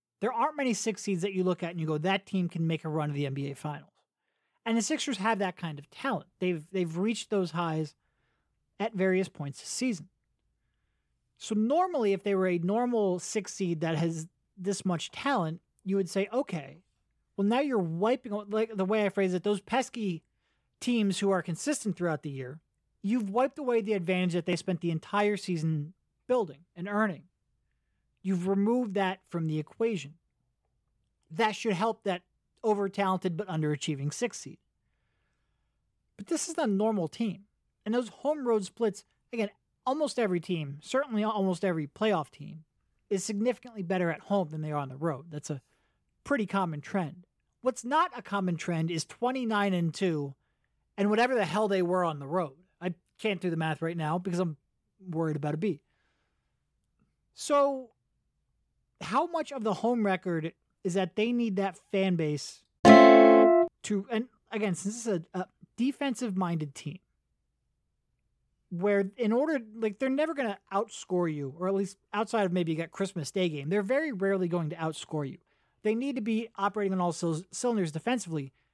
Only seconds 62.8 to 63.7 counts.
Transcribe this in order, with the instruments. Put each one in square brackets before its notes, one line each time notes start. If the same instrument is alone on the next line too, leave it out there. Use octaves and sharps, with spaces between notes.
[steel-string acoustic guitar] A3 C4 C#4 [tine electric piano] F4 E5